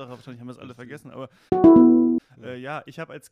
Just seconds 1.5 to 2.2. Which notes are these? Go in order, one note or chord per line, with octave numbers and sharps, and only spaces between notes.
F#4
E4
B3